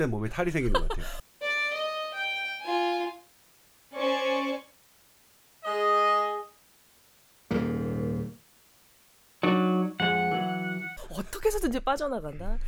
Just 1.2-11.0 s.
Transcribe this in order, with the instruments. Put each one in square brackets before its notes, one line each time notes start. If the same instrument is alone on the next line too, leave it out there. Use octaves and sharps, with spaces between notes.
[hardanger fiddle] D5
D#5
G5
F4 G#5
[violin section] C#4 C5 D5 G#5 C#6
[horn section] G#3 G#4 D#5
[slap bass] D#1 D#2 G#2 A#3
[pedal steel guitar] F#3 [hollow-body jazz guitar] D4 D#4 D5
[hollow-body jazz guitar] F2 G#3 [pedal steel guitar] F#5
[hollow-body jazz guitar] E3 F#3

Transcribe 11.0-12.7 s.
어떻게 해서든지 빠져나간다.